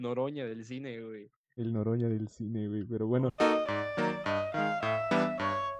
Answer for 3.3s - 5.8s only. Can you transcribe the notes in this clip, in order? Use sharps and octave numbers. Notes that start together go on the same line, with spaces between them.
A#3 D#4 F#4 A4 D#5
G#2 D5
D#3 F#3 A#3
G2 D#5
D#3 G#3 F5
A2 E5
E3 G3 B3 D4
G2 C#5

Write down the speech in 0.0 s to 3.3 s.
Noroña del cine, güey. El Noroña del cine, güey, pero bueno.